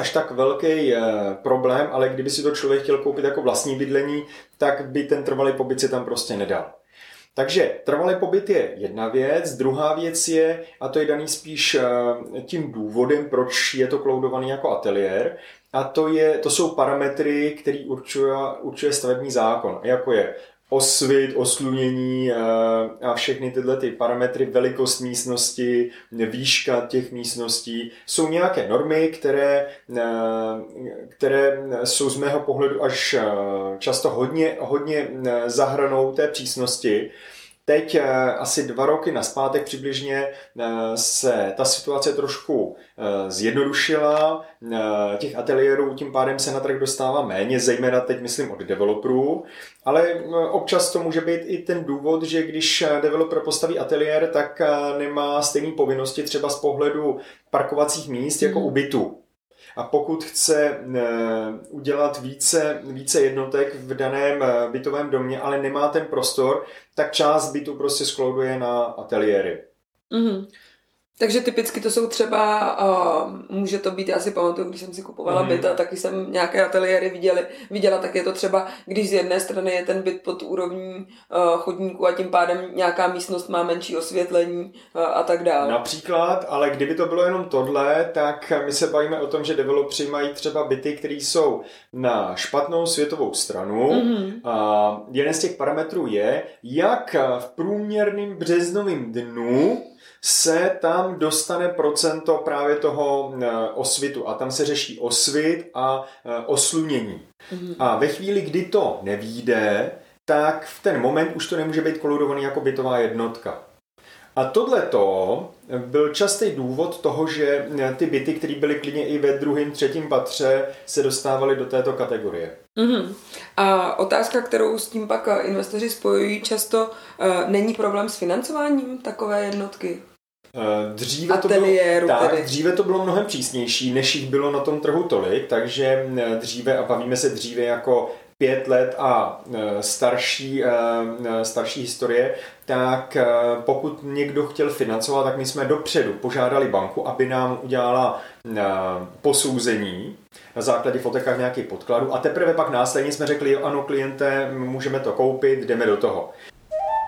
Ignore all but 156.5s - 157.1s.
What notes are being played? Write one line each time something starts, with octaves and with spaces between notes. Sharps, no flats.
D#5
G5
A5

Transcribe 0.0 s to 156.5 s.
až tak velký eh, problém, ale kdyby si to člověk chtěl koupit jako vlastní bydlení, tak by ten trvalý pobyt si tam prostě nedal. Takže trvalý pobyt je jedna věc, druhá věc je, a to je daný spíš eh, tím důvodem, proč je to kloudovaný jako ateliér, a to, je, to jsou parametry, které určuje, určuje stavební zákon, jako je osvit, oslunění eh, a všechny tyhle ty parametry, velikost místnosti, výška těch místností, jsou nějaké normy, které, eh, které jsou z mého pohledu až eh, často hodně, hodně zahranou té přísnosti. Teď eh, asi dva roky naspátek přibližně eh, se ta situace trošku eh, zjednodušila. Těch ateliérů tím pádem se na trh dostává méně, zejména teď myslím od developerů, ale občas to může být i ten důvod, že když developer postaví ateliér, tak nemá stejné povinnosti třeba z pohledu parkovacích míst jako u bytu. A pokud chce eh, udělat více, více jednotek v daném eh, bytovém domě, ale nemá ten prostor, tak část bytu prostě sklouduje na ateliéry. Mm-hmm. Takže typicky to jsou třeba, uh, může to být, já si pamatuju, když jsem si kupovala mm. byt a taky jsem nějaké ateliéry viděli, viděla, tak je to třeba, když z jedné strany je ten byt pod úrovní uh, chodníku a tím pádem nějaká místnost má menší osvětlení uh, a tak dále. Například, ale kdyby to bylo jenom tohle, tak my se bavíme o tom, že developři mají třeba byty, které jsou na špatnou světovou stranu. Mm. A jeden z těch parametrů je, jak v průměrným březnovým dnu se tam dostane procento právě toho eh, osvitu a tam se řeší osvit a eh, oslunění. Mm-hmm. A ve chvíli, kdy to nevíde, tak v ten moment už to nemůže být kolorovaný jako bytová jednotka. A tohle to byl častý důvod toho, že eh, ty byty, které byly klidně i ve druhém, třetím patře, se dostávaly do této kategorie. Mm-hmm. A otázka, kterou s tím pak investoři spojují často, není problém s financováním takové jednotky? Eh, dříve to, bylo, tak, dříve to bylo mnohem přísnější, než jich bylo na tom trhu tolik, takže eh, dříve, a bavíme se dříve jako pět let a eh, starší, starší historie, tak pokud někdo chtěl financovat, tak my jsme dopředu požádali banku, aby nám udělala posouzení na základě fotek nějakých podkladů a teprve pak následně jsme řekli, ano kliente, můžeme to koupit, jdeme do toho.